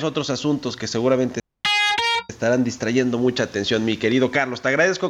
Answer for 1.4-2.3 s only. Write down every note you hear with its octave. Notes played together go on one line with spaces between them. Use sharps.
G#4
A#4